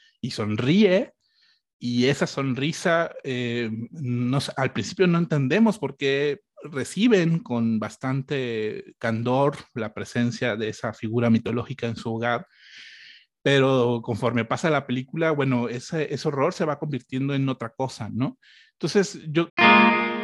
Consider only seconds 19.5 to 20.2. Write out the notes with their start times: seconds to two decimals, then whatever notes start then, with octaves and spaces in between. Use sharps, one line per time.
19.59 F4
19.61 A#3
19.64 G#3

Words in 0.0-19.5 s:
y sonríe. Y esa sonrisa, eh, al principio no entendemos por qué reciben con bastante candor la presencia de esa figura mitológica en su hogar, pero conforme pasa la película, bueno, ese, ese horror se va convirtiendo en otra cosa, ¿no? Entonces, yo